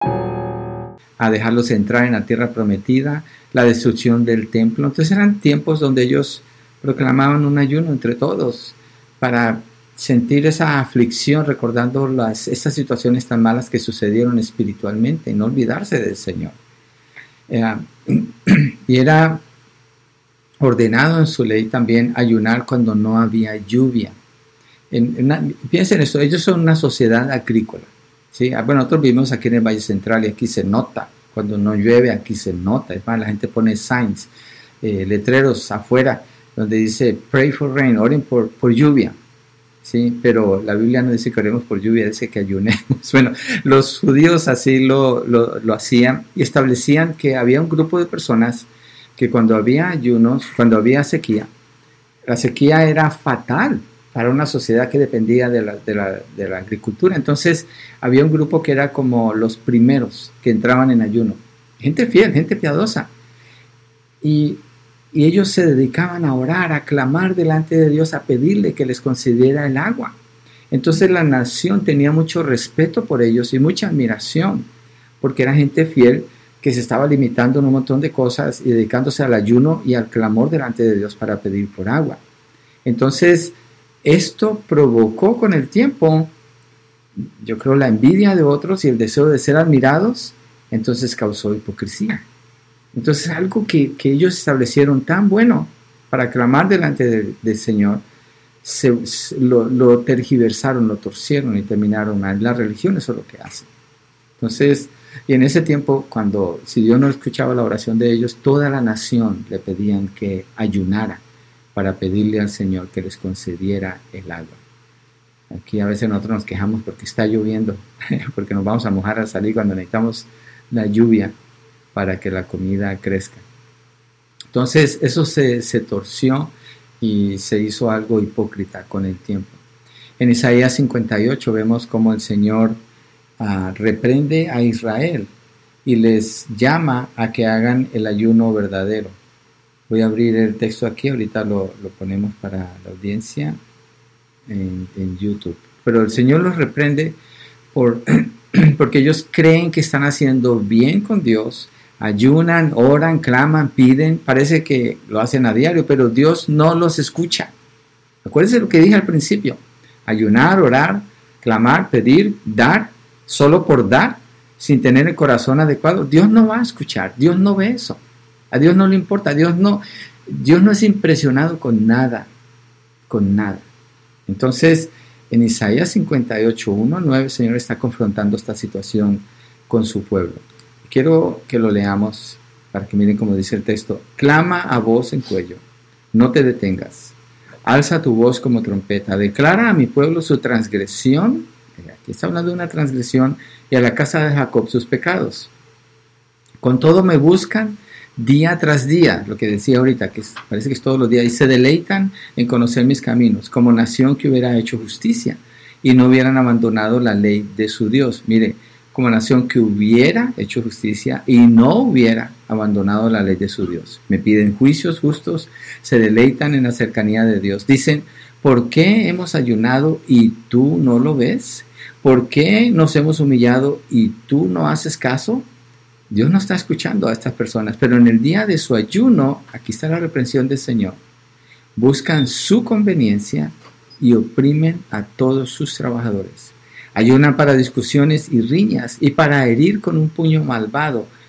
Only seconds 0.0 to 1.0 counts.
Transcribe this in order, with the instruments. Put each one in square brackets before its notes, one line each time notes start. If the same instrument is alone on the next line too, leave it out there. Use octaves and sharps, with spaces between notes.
[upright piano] D#1 F#3 G#5